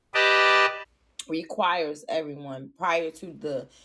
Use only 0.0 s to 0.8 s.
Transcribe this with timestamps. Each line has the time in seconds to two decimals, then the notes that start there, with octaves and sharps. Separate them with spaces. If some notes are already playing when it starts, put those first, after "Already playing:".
0.14 G4 B4 D5 D#5 A5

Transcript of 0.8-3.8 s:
requires everyone prior to the